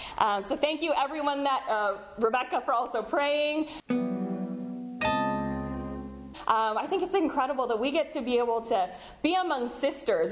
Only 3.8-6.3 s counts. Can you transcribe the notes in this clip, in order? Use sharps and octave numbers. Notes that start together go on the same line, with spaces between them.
E3 F#3 G3 B3
C#2 C4 D#5 A5